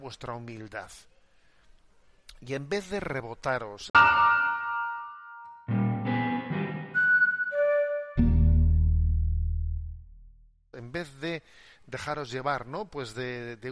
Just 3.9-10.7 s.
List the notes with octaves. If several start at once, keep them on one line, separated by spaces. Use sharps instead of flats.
A#5 D6 F6 F#6 E7
A#2 G3
B3 C4 G#4 B4
D#3 G3 F#4 B4
F#6
D5
D#1 D#2 A#3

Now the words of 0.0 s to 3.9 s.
vuestra humildad. Y en vez de rebotaros,